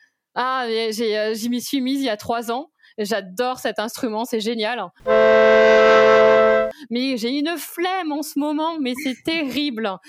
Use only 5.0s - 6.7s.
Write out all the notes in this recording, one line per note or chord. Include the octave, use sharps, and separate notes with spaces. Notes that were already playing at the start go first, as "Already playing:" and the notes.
A3 C5 E5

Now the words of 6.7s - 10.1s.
Mais j'ai une flemme en ce moment, mais c'est terrible.